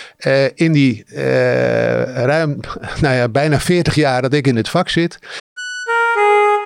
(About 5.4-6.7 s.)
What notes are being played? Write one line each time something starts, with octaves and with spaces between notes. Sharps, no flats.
F#6
A#4
G#4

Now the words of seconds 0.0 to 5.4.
Uh, in die uh, ruim, nou ja, bijna 40 jaar dat ik in het vak zit,